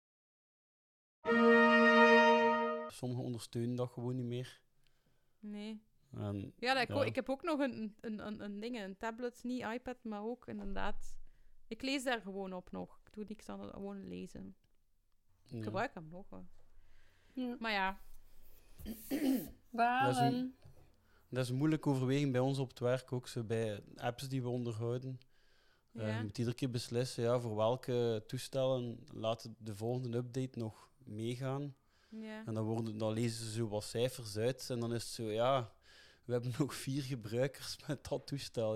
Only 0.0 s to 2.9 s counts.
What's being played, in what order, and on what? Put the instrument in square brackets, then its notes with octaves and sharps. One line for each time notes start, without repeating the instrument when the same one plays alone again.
[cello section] A#3 A#4 [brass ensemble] D#5 A#5